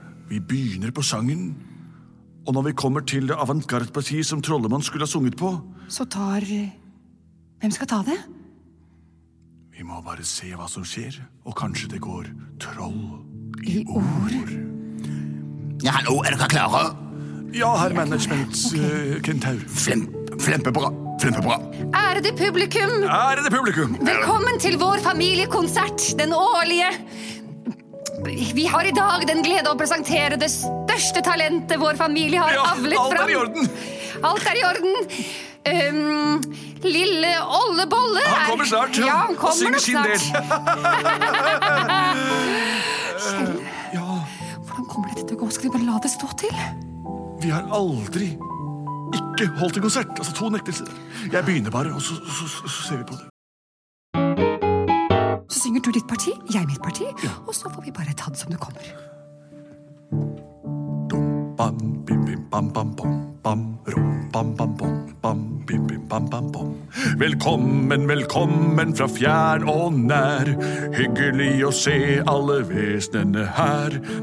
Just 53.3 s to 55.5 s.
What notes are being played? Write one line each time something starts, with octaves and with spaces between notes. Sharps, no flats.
E3 C#4
G#3 D#4 E4 A4 A#4
F#2 G#4
E4 G#5
G#2 C4 F#4 A4 A#4 E5